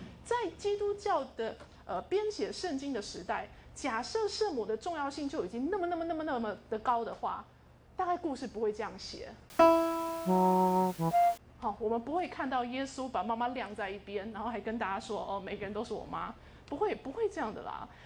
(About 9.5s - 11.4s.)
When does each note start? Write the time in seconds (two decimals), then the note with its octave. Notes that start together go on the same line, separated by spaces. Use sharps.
9.59 E4
10.26 F#3
10.98 E3
11.12 F5